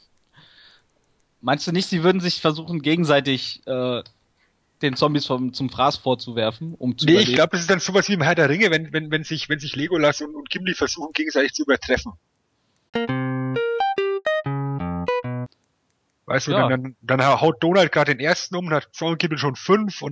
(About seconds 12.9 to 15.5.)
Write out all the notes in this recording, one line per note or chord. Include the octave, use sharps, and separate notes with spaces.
A#3
C3
A#4
G5
G4
D#5
C#3
F2
B4
B2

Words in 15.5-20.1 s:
Weißt du, Ja. dann, dann, dann haut Donald gerade den ersten um und hat Zorngiebel schon fünf und